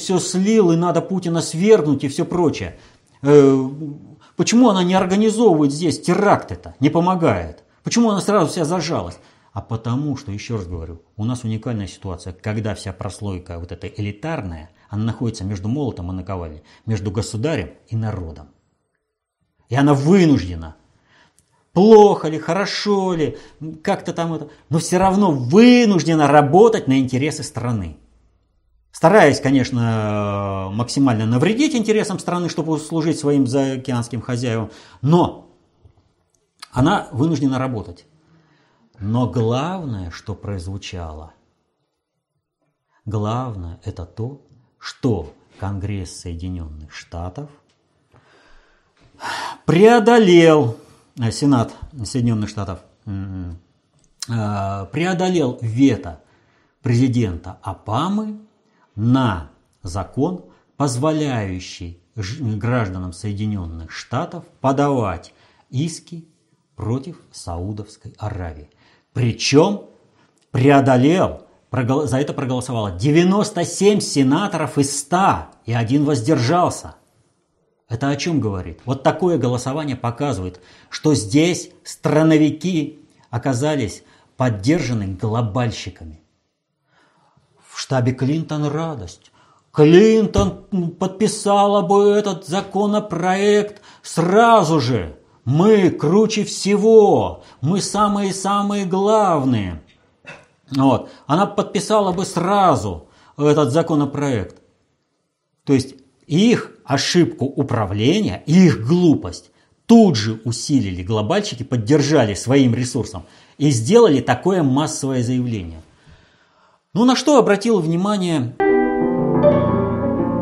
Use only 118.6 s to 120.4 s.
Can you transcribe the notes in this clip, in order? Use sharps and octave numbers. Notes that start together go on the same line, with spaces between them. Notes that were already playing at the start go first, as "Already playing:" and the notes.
Already playing: D#4 G4
B3
B3
F3
D3
F2
D5
A#2 C#5
G3
A#2
C#4
F3